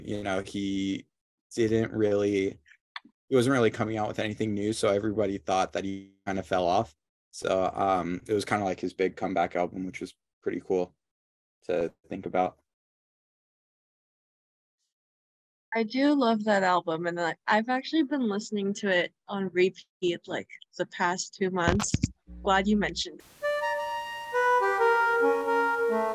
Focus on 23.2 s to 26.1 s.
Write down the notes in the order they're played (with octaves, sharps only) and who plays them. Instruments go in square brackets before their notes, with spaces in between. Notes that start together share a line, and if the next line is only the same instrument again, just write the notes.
[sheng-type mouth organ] D5
A#5
A#5
B4
G4
A#4
C#4
A#4
A3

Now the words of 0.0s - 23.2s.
you know, he didn't really he wasn't really coming out with anything new, so everybody thought that he kind of fell off. So um, it was kind of like his big comeback album, which was pretty cool to think about. I do love that album, and I've actually been listening to it on repeat like the past two months. Glad you mentioned